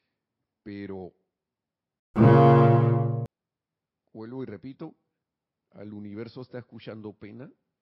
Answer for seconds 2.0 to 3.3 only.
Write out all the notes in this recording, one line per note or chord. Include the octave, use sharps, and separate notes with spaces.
A#2 C#3